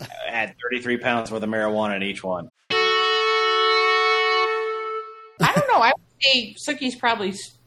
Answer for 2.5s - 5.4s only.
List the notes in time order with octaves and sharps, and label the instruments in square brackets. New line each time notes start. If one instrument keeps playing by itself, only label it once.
[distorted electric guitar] F#4 [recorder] A4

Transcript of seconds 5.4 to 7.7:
I don't know. I would say Sookie's probably